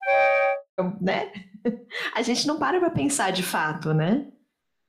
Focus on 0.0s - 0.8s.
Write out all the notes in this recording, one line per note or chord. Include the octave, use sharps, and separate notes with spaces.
C#5 D#5 G5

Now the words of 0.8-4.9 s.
né? A gente não para para pensar de fato, né?